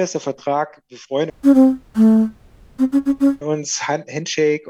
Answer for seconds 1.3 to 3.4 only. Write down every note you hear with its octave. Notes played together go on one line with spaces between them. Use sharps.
C#4
C4
A3
C4
C#4
C#4
C#4